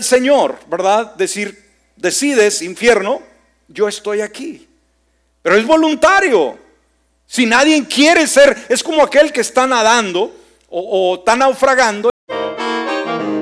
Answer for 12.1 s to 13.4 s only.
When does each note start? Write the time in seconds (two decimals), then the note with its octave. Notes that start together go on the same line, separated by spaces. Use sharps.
12.30 D#2 A2 A#3 D#4 E4 C5
12.57 A#3 E4 F#4 A4
12.86 D#4 G4 C5 C#5
13.06 E3 A#3
13.18 G#2 C3 D#3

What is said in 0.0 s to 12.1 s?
Señor, ¿verdad? Decir, decides, infierno, yo estoy aquí. Pero es voluntario. Si nadie quiere ser, es como aquel que está nadando o, o está naufragando